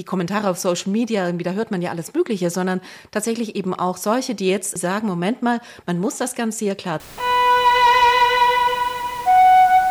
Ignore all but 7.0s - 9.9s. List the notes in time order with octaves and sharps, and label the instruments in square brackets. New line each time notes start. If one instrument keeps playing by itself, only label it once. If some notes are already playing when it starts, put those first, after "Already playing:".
[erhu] B4
[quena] F#5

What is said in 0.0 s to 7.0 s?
Kommentare auf Social Media, da hört man ja alles Mögliche, sondern tatsächlich eben auch solche, die jetzt sagen, Moment mal, man muss das ganz sehr klar